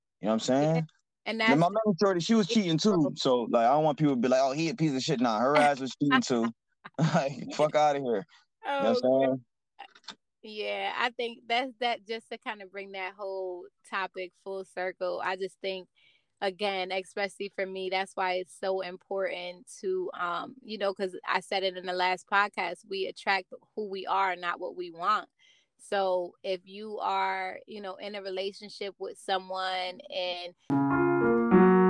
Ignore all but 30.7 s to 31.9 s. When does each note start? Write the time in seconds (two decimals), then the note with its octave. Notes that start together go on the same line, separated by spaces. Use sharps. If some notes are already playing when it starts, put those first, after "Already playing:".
Already playing: C#3
30.90 F4
31.21 A#3
31.51 F#3